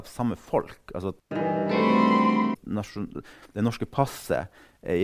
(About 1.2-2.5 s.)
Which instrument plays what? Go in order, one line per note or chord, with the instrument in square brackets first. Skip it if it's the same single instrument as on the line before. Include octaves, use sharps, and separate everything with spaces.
[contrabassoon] G2 [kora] D#3 E3
[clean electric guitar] A3 C4 F#4 [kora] A4 B4 [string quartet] B5 C6